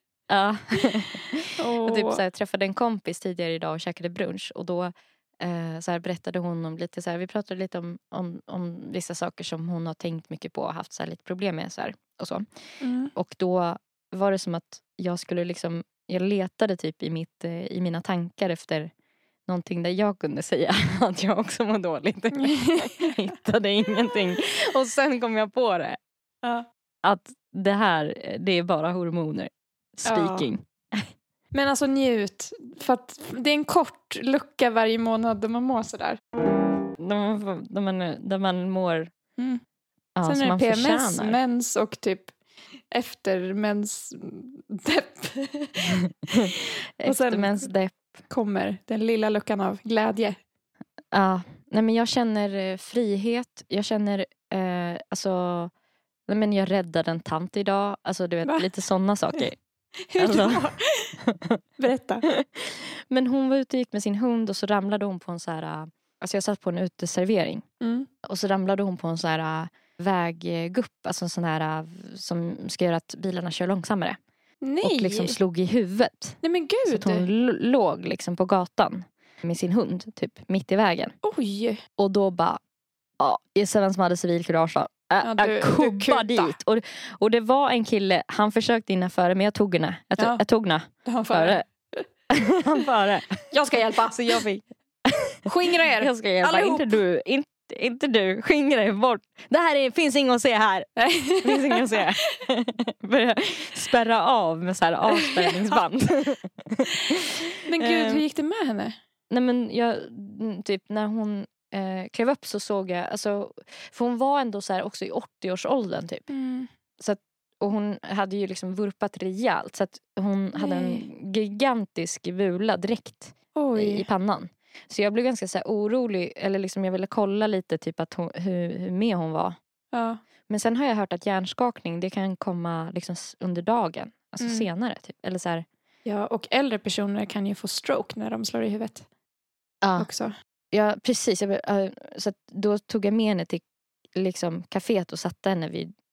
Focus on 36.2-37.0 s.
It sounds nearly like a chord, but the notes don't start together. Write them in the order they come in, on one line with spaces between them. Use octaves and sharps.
A#3 E3 C#4 G3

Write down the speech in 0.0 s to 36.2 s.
ja. Åh. Och typ så här, jag träffade en kompis tidigare idag och käkade brunch och då eh, så här, berättade hon om lite så här, vi pratade lite om, om, om vissa saker som hon har tänkt mycket på och haft så här, lite problem med så här, och så. Mm. Och då var det som att jag skulle liksom, jag letade typ i, mitt, eh, i mina tankar efter någonting där jag kunde säga att jag också mår dåligt. jag hittade ingenting. Och sen kom jag på det. Ja. Att det här, det är bara hormoner. Speaking. Men alltså njut. För att det är en kort lucka varje månad där man mår sådär.